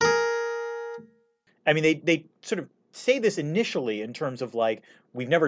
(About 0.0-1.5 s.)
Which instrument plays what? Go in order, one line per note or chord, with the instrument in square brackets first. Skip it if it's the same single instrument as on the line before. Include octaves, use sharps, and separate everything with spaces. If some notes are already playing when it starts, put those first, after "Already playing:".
[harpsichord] G#4 A#4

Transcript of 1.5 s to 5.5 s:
I mean, they they sort of say this initially in terms of like we've never